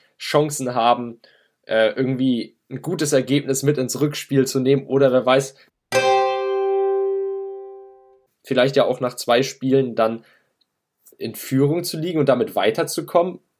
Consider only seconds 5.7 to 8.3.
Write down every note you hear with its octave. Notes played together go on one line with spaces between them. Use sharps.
G4 C5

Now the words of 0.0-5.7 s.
Chancen haben, äh, irgendwie ein gutes Ergebnis mit ins Rückspiel zu nehmen oder wer weiß,